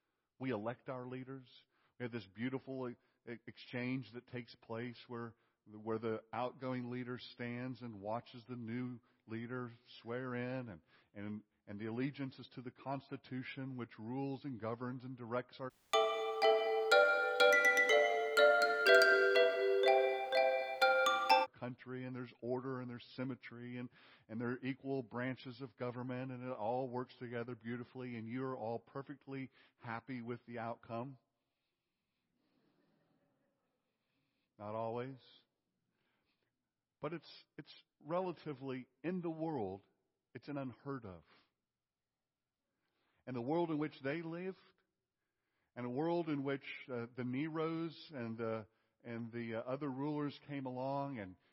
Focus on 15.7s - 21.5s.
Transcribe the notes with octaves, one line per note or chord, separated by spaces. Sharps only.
A4 E5 G5 D6
A4 E5 G5
B4 D5 G5 F6
B4 D5 G5 F6
B6
B6
B6
A4 D5 F5 C7
A4 D5 F5 F6
F6
G4 B4 E5 G6
F6
G6
G4 B4 E5
C5 E5 G5
C5 E5 G5
C5 G5 F6
D6
C5 G5 A5